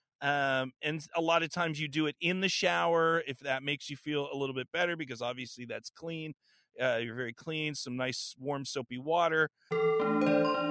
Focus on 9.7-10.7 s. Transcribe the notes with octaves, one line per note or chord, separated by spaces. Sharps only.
E3 A4
A3 D4
C5
E3 D5
C6
D4